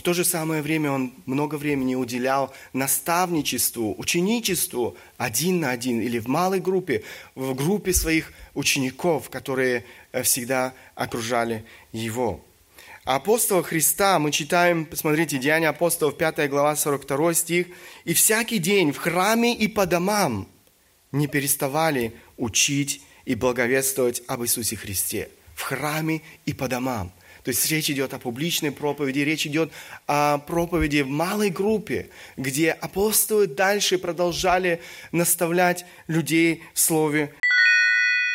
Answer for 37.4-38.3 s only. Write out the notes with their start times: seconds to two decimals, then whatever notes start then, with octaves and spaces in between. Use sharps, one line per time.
37.43 B6
37.51 F#6
37.58 A#6
37.66 D#7